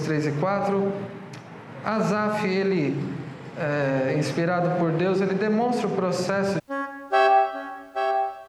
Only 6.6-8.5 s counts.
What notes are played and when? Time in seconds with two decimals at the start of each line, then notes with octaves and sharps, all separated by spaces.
6.70 C#4
7.12 G4 C#5 E5 G5
7.54 C#4
7.95 G4 C#5 E5 G5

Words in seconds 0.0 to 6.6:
3 e 4, Asaf, ele, é, inspirado por Deus, ele demonstra o processo